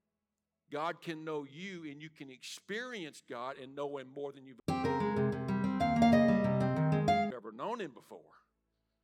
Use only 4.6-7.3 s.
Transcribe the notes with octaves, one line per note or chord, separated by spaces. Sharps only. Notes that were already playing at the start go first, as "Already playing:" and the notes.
C4 G4
C#3 A#4
G#3
C3
C3
G3
C4
D#2 F5
A#3
F5
C#3 D#5
G3
C3
C4
D#3
G#3
F5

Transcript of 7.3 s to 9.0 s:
ever known Him before.